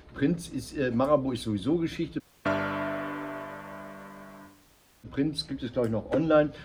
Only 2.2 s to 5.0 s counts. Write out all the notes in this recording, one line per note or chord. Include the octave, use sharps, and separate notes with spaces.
G1 G2 D4 E5 F6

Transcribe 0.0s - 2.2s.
Prinz ist, äh, Marabou ist sowieso Geschichte.